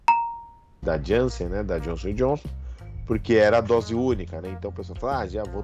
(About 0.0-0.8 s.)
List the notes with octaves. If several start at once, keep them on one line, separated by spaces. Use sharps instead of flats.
A#5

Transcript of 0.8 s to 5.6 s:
da Janssen, né? Da Johnson Johnson, porque era a dose única, né? Então o pessoal fala, ah, já vou